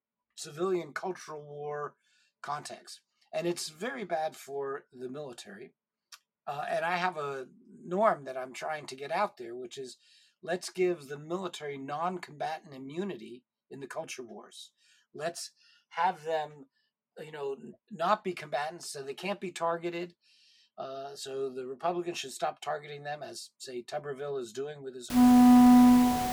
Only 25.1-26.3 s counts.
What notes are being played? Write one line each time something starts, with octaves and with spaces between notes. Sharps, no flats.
B3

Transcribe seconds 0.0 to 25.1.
civilian cultural war context, and it's very bad for the military. Uh, and I have a norm that I'm trying to get out there, which is let's give the military non combatant immunity in the culture wars. Let's have them, you know, not be combatants so they can't be targeted. Uh, so the Republicans should stop targeting them, as, say, Tuberville is doing with his